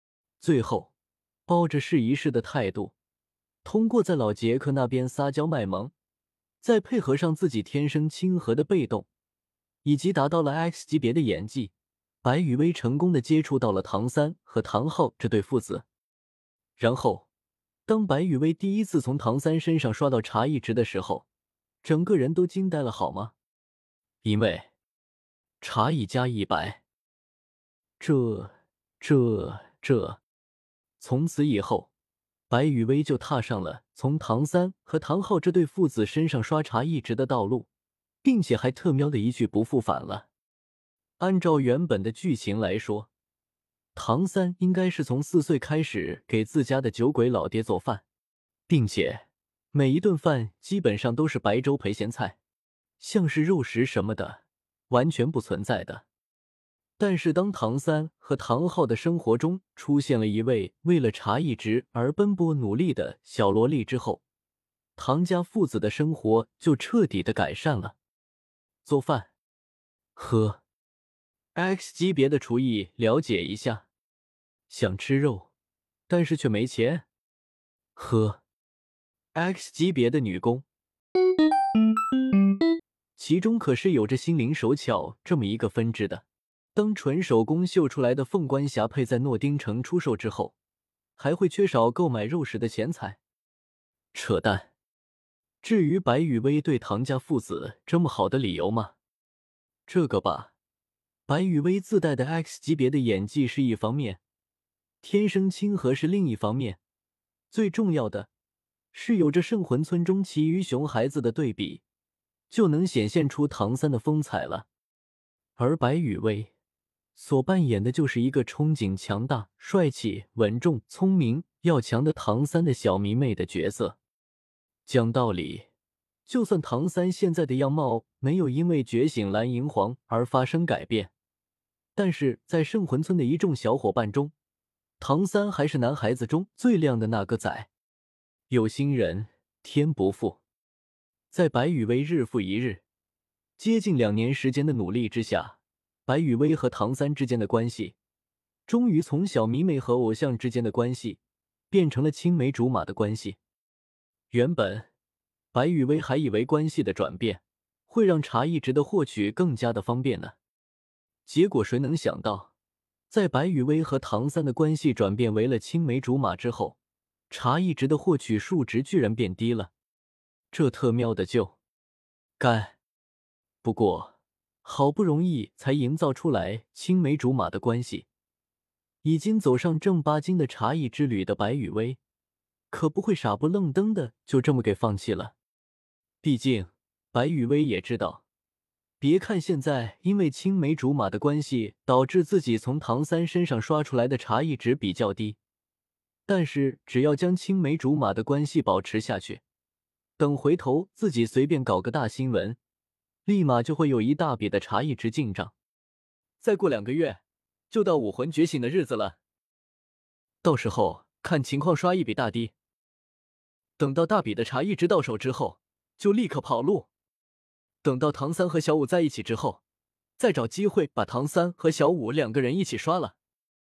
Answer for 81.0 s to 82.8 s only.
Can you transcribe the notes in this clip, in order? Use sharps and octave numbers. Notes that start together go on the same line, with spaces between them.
F#4
D#4
G5
A3
E6
C4
G3
E4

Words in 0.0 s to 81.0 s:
最后，抱着试一试的态度，通过在老杰克那边撒娇卖萌。再配合上自己天生亲和的被动，以及达到了 X 级别的演技，白雨薇成功的接触到了唐三和唐昊这对父子。然后，当白雨薇第一次从唐三身上刷到茶艺值的时候，整个人都惊呆了，好吗？因为茶艺加一百，这、这、这，从此以后。白雨薇就踏上了从唐三和唐昊这对父子身上刷茶一直的道路，并且还特喵的一去不复返了。按照原本的剧情来说，唐三应该是从四岁开始给自家的酒鬼老爹做饭，并且每一顿饭基本上都是白粥陪咸菜，像是肉食什么的完全不存在的。但是，当唐三和唐昊的生活中出现了一位为了茶艺值而奔波努力的小萝莉之后，唐家父子的生活就彻底的改善了。做饭，喝，X 级别的厨艺了解一下。想吃肉，但是却没钱。呵，X 级别的女工，